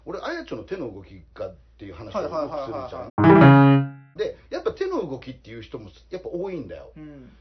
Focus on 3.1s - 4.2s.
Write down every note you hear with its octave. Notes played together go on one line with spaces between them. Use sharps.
G#2
E3
G3
E3
C#3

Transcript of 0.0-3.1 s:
俺あやちょの手の動きがっていう話をはいよくするじゃん。